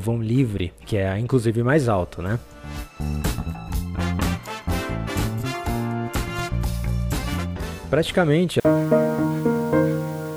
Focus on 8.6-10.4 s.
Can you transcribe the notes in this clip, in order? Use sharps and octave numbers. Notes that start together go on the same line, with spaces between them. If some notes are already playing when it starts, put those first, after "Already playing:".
D#3 D#5
A#3 D#5
D#3
A#3
D#3 C5